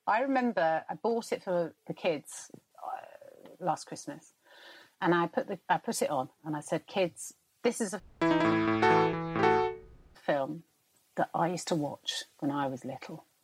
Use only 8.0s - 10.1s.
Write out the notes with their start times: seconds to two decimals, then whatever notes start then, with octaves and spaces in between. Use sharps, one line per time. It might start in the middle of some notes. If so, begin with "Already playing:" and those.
8.21 E3 E4
8.31 D#4
8.40 E4
8.45 A2
8.52 E4
8.67 A2
8.82 F#4 A4
8.90 E3
9.13 E3
9.35 A2 G4
9.43 F#4 A4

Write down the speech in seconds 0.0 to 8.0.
I remember I bought it for the kids uh, last Christmas, and I put the I put it on, and I said, "Kids, this is a